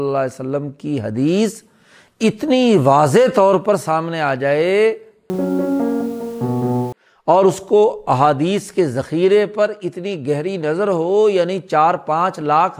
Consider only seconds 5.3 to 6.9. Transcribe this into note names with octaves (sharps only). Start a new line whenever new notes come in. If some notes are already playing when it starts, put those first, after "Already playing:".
Already playing: F#3
C#4
C#4
A#3
A#3
A#3
B2
B2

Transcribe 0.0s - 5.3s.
اللہ علیہ وسلم کی حدیث اتنی واضح طور پر سامنے آ جائے